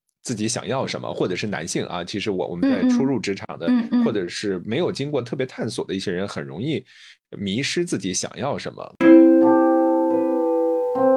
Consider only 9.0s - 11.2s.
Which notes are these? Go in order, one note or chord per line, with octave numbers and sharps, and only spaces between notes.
C4 E4
G4 A4
B4
C4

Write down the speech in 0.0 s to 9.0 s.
自己想要什么，或者是男性啊，其实我我们在初入职场的，或者是没有经过特别探索的一些人，很容易迷失自己想要什么。